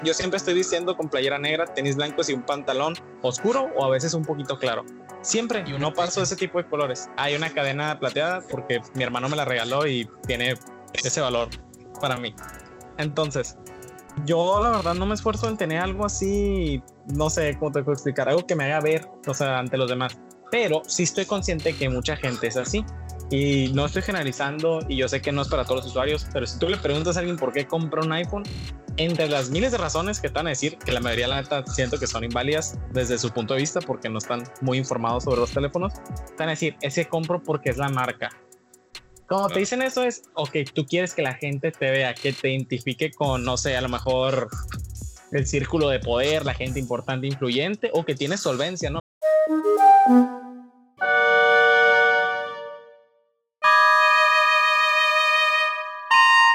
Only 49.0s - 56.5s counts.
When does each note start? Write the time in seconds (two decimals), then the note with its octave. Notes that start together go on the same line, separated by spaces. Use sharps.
49.23 D#5
49.48 D#4
49.64 G#4
49.78 G5
50.07 B3
51.02 A#4 D5 F#5
53.64 D#5 B5 D6 G#6
56.11 A#5 C6 D#7